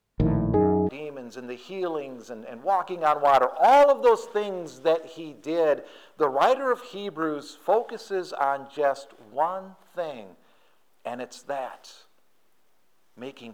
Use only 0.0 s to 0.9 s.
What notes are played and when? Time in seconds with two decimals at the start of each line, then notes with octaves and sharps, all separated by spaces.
0.20 A#1 A2 D#3 E4
0.54 F#2 D#4 G#4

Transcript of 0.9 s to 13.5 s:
demons and the healings and, and walking on water, all of those things that he did, the writer of Hebrews focuses on just one thing, and it's that making